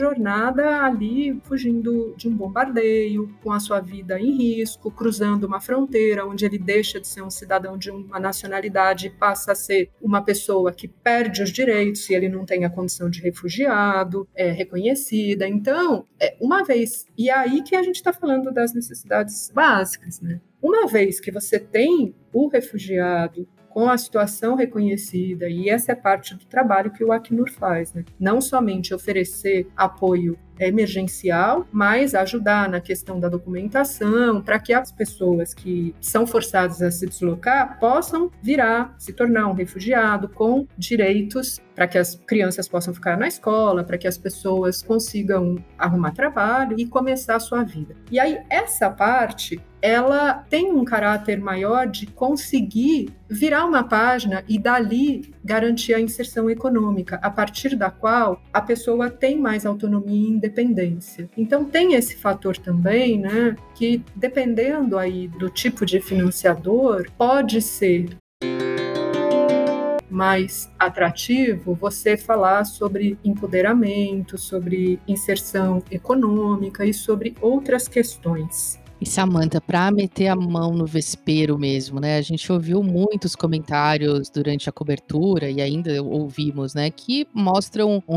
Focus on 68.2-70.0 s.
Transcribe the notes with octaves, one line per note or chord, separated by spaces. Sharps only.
C3 F4
G4
G3 F4
D#4
G3 D4
C4
A#3 C4
D4